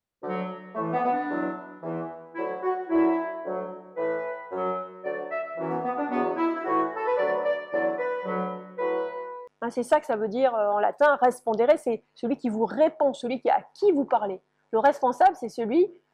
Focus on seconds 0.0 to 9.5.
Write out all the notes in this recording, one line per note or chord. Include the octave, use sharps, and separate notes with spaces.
D2 D3 F#3
A2 E3 A3
B3
B3
D4
E2 B2 F#3
E2 E3
D2 D3 F#3 E4
F#4
F#2 D3 F#3 E4
D2 D3 F#3
A2 E3 B4
F#2 F#3
D2 D3 F#3 D5
E5
F#2 E3
B3
B3
D4
E2 B2 F#3 B3
E4
E4
A2 E3 F#4
A4
B4
D2 D3 F#3 D5
D5
E2 D3 F#3 D5
B4
D2 D3 F#3
A2 F#3 B4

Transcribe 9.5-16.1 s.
Hein, c'est ça que ça veut dire en latin, respondere, c'est celui qui vous répond, celui qui, à qui vous parlez. Le responsable, c'est celui